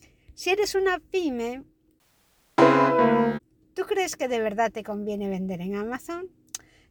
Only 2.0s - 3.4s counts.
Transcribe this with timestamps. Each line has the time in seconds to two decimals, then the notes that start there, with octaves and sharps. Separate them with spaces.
2.58 C#3 C4 E4 B4
2.98 D2 A#3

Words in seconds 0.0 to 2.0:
Si eres una pyme,